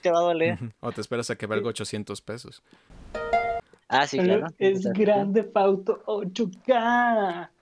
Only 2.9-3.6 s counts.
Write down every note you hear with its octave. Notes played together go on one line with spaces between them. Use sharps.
A#4 D#5
F5